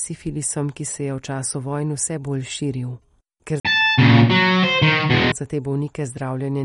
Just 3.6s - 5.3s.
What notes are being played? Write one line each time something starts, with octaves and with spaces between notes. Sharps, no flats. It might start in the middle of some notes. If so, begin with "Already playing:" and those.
A5
A#2 C#3
F#3
C5
D#3
B2 G#3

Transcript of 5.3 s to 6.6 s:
za te bolnike zdravljenje